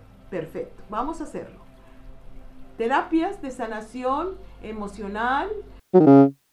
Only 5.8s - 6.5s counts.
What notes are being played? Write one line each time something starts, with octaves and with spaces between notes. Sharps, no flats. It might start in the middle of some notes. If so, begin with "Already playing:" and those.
F#3
D#3
C#3